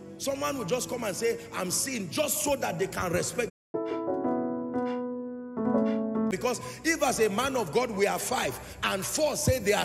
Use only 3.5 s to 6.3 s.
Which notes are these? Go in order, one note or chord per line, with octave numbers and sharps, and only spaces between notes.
E4 A4
E4 A4
C#4 F#4
B3 E4
B3
A3
B3
A3 C#4
A3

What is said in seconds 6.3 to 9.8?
Because if as a man of God, we are five, and four say they are